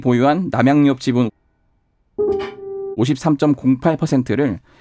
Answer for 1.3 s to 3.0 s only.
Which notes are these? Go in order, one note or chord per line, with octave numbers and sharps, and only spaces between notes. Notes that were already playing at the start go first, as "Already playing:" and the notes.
G#4
G4